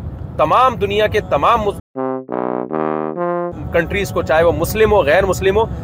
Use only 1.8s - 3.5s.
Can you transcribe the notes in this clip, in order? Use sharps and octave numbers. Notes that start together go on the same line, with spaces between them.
C3
B1
D#2
F3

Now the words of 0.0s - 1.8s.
تمام دنیا کے تمام